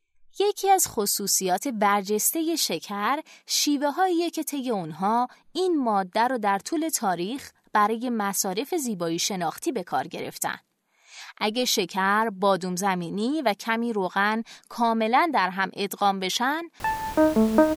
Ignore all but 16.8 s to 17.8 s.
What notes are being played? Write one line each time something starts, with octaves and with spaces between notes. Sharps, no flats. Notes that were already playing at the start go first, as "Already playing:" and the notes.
A5
D#4
A3
D#4